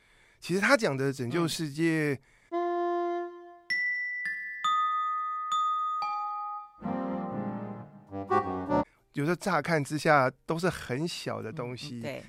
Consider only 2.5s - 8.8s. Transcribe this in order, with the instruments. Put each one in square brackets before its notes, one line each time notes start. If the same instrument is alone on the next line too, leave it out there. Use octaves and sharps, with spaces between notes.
[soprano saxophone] F4
[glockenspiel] B6
A6
D#6
D#6
G#5
[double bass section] F3 G3 A#3 C4
A#2 D3 D#3 G3 G#3
[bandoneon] G2
G#2 F#4 G4
F#2
D2 B2 F#3 D4